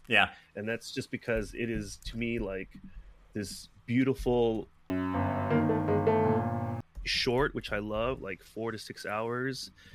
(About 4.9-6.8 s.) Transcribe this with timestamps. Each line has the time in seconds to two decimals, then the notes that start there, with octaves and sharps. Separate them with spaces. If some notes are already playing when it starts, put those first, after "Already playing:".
Already playing: F#2
5.14 G1
5.50 D#3 A#3
5.69 A3
5.88 G1 G#3
6.07 A3
6.25 A#2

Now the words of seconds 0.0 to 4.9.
Yeah. And that's just because it is, to me, like this beautiful